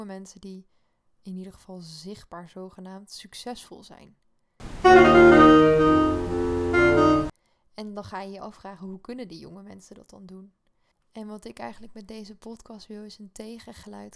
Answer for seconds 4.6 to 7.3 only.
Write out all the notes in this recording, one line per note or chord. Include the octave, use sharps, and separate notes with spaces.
D#2 F#4
F4
D#4
F4
D#3 D#4
F2 D#4
F2
D3 F4
D#4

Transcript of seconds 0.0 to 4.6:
mensen die in ieder geval zichtbaar zogenaamd succesvol zijn.